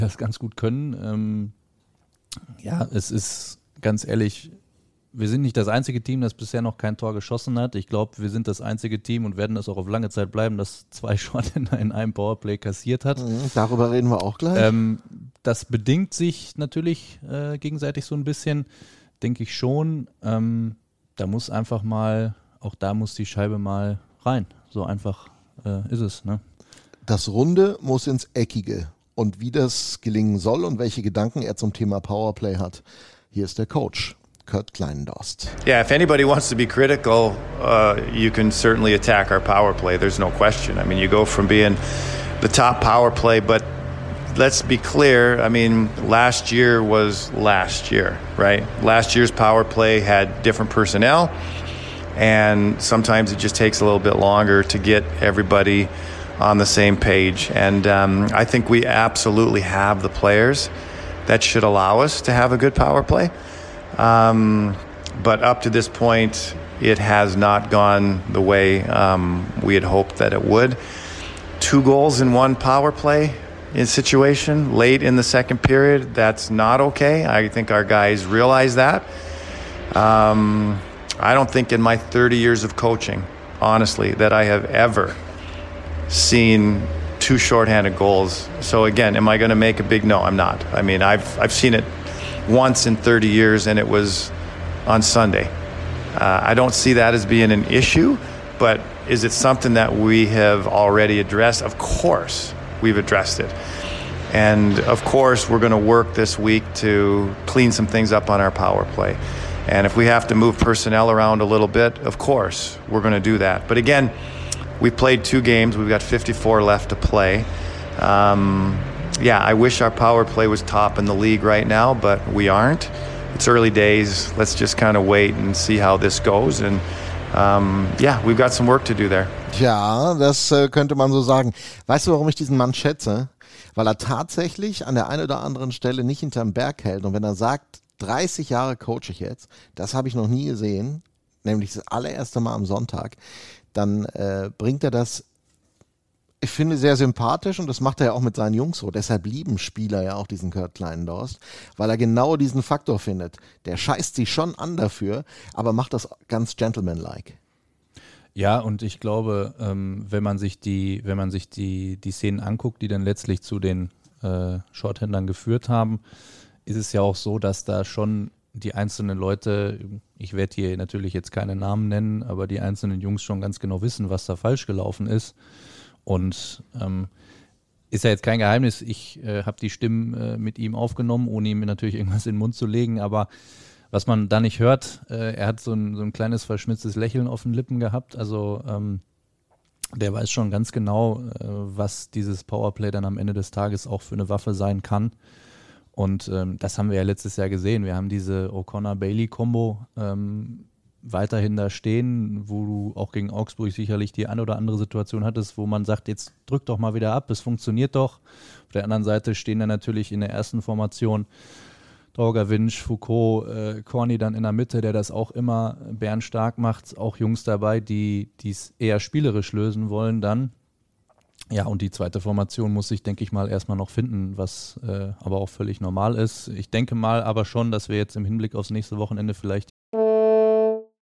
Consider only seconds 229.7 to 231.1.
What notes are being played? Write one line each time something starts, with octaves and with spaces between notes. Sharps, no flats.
A3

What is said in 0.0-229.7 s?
das ganz gut können. Ähm, ja, es ist ganz ehrlich wir sind nicht das einzige Team, das bisher noch kein Tor geschossen hat. Ich glaube, wir sind das einzige Team und werden es auch auf lange Zeit bleiben, das zwei Shorthänder in einem Powerplay kassiert hat. Mhm, darüber reden wir auch gleich. Ähm, das bedingt sich natürlich äh, gegenseitig so ein bisschen, denke ich schon. Ähm, da muss einfach mal, auch da muss die Scheibe mal rein. So einfach äh, ist es. Ne? Das Runde muss ins Eckige. Und wie das gelingen soll und welche Gedanken er zum Thema Powerplay hat, hier ist der Coach. Kurt Kleindost. Yeah, if anybody wants to be critical, uh, you can certainly attack our power play. There's no question. I mean, you go from being the top power play, but let's be clear. I mean, last year was last year, right? Last year's power play had different personnel, and sometimes it just takes a little bit longer to get everybody on the same page. And um, I think we absolutely have the players that should allow us to have a good power play. Um, but up to this point, it has not gone the way um, we had hoped that it would. Two goals in one power play situation late in the second period. That's not okay. I think our guys realize that. Um, I don't think in my 30 years of coaching, honestly, that I have ever seen two shorthanded goals. So again, am I going to make a big no? I'm not. I mean, I've I've seen it once in 30 years, and it was on Sunday. Uh, I don't see that as being an issue, but is it something that we have already addressed? Of course, we've addressed it. And of course, we're going to work this week to clean some things up on our power play. And if we have to move personnel around a little bit, of course, we're going to do that. But again, we played two games. We've got 54 left to play. Um, yeah, I wish our power play was top in the league right now, but we aren't. It's early days. Let's just kind of wait and see how this goes. And um, yeah, we've got some work to do there. Ja, das äh, könnte man so sagen. Weißt du, warum ich diesen Mann schätze? Weil er tatsächlich an der einen oder anderen Stelle nicht hinterm Berg hält. Und wenn er sagt, 30 Jahre coache ich jetzt, das habe ich noch nie gesehen, nämlich das allererste Mal am Sonntag, dann äh, bringt er das ich finde, sehr sympathisch und das macht er ja auch mit seinen Jungs so. Deshalb lieben Spieler ja auch diesen Kurt Kleinendorst, weil er genau diesen Faktor findet. Der scheißt sich schon an dafür, aber macht das ganz gentlemanlike. Ja, und ich glaube, ähm, wenn man sich die, wenn man sich die, die Szenen anguckt, die dann letztlich zu den äh, Shorthändlern geführt haben, ist es ja auch so, dass da schon die einzelnen Leute, ich werde hier natürlich jetzt keine Namen nennen, aber die einzelnen Jungs schon ganz genau wissen, was da falsch gelaufen ist. Und ähm, ist ja jetzt kein Geheimnis, ich äh, habe die Stimmen äh, mit ihm aufgenommen, ohne ihm natürlich irgendwas in den Mund zu legen, aber was man da nicht hört, äh, er hat so ein, so ein kleines verschmitztes Lächeln auf den Lippen gehabt, also ähm, der weiß schon ganz genau, äh, was dieses Powerplay dann am Ende des Tages auch für eine Waffe sein kann. Und ähm, das haben wir ja letztes Jahr gesehen. Wir haben diese O'Connor-Bailey-Kombo ähm, weiterhin da stehen, wo du auch gegen Augsburg sicherlich die eine oder andere Situation hattest, wo man sagt, jetzt drück doch mal wieder ab, es funktioniert doch. Auf der anderen Seite stehen dann natürlich in der ersten Formation Dorger Winch, Foucault, äh, Corny dann in der Mitte, der das auch immer bärenstark macht. Auch Jungs dabei, die es eher spielerisch lösen wollen dann. Ja, und die zweite Formation muss ich, denke ich mal, erstmal noch finden, was äh, aber auch völlig normal ist. Ich denke mal aber schon, dass wir jetzt im Hinblick aufs nächste Wochenende vielleicht